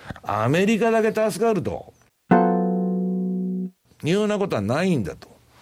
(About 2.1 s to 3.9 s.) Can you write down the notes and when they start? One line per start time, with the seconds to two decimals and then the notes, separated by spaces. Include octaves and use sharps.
2.31 F#3 B3 F4 A4 C5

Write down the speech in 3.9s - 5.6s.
いうようなことはないんだと。